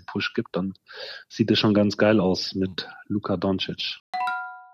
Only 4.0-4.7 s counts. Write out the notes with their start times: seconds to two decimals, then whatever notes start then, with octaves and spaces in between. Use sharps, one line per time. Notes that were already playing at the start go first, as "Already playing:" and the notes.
4.14 F#5
4.20 B5
4.27 F6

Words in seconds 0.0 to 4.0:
Push gibt. Dann sieht es schon ganz geil aus mit Luka Doncic.